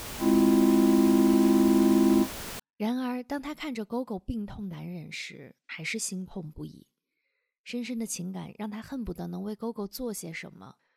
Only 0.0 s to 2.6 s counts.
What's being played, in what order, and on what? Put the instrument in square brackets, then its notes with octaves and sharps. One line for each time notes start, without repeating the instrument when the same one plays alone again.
[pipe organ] G#3 C4 E4 F4